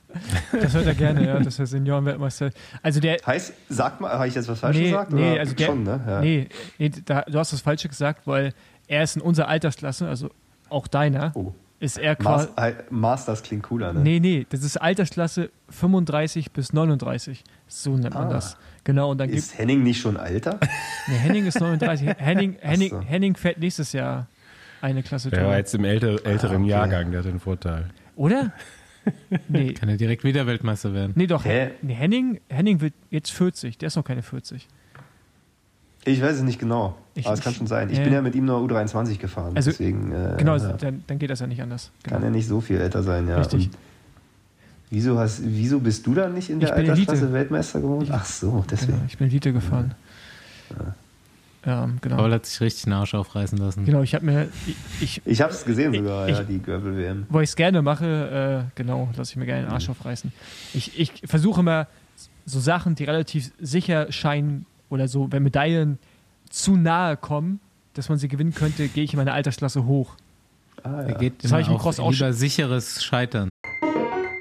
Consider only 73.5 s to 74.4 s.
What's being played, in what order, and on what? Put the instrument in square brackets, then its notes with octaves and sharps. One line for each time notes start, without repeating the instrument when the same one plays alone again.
[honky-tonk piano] C7
D#4
A#3
F#4
C7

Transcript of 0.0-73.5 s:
Das hört er gerne, ja, dass er Seniorenweltmeister. Also der. Heißt, sag mal, habe ich jetzt was falsch nee, gesagt? Nee, oder? also der, Schon, ne? Ja. nee, nee da, du hast das Falsche gesagt, weil er ist in unserer Altersklasse, also auch deiner, Oh. ist er quasi. Mas Masters klingt cooler, ne? Nee, nee, das ist Altersklasse 35 bis 39. So nennt man Ah. das. Genau, und dann gibt Ist Henning nicht schon alter? nee, Henning ist 39. Henning, Henning, so. Henning fährt nächstes Jahr eine Klasse Der war jetzt im älter, älteren okay. Jahrgang, der hat den Vorteil. Oder? Nee. Kann er direkt wieder Weltmeister werden. Nee, doch. Hä? Nee, Henning, Henning wird jetzt 40. Der ist noch keine 40. Ich weiß es nicht genau. Ich- aber es kann schon sein. Ich äh, bin ja mit ihm nur U23 gefahren. Also, deswegen äh, Genau, ja, dann, dann geht das ja nicht anders. Genau. kann er nicht so viel älter sein, ja. Richtig. Und Wieso, hast, wieso bist du dann nicht in der Altersklasse. Weltmeister geworden? Ach so, deswegen. Genau, ich bin Elite gefahren. Ähm, genau. Paul hat sich richtig einen Arsch aufreißen lassen. Genau, ich habe mir, ich, ich Ich habe es gesehen sogar, Ich- ja, die Görbel-WM. wo ich es gerne mache, äh, genau, lasse ich mir gerne den Arsch aufreißen. Ich, ich versuche immer so Sachen, die relativ sicher scheinen oder so, wenn Medaillen zu nahe kommen, dass man sie gewinnen könnte, gehe ich in meine Altersklasse hoch. Ah, ja. geht Das hab ich im Cross auch lieber sicheres Scheitern.